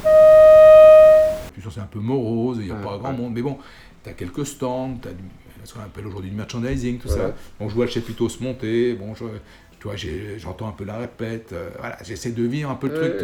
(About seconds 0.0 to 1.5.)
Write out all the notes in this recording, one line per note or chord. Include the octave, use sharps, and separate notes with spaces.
D#5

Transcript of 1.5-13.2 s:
Tu sens c'est un peu morose, il n'y a Ouais, pas grand monde, mais bon, tu as quelques stands, tu as ce qu'on appelle aujourd'hui du merchandising, tout Ouais. ça. Bon, je vois le chapiteau se monter, bon, je, tu vois, j'entends un peu la répète, euh, voilà, j'essaie de vivre un peu le truc, tu